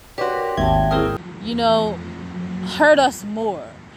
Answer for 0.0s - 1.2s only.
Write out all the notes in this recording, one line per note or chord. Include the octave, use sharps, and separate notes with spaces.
F#4 G4 B4 C#5 D5 C6
A#4
G#1 D#2 E5 G5 A5 G#6
F#3 C4 E4 G#4 A#4 D#6 F6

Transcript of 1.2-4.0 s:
you know, hurt us more.